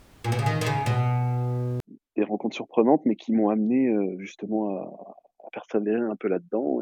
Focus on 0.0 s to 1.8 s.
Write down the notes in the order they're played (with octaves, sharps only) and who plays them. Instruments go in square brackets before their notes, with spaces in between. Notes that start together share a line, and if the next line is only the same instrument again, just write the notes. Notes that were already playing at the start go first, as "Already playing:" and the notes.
[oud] A#2
B2
C#3
D#3
D#3
C#3
B2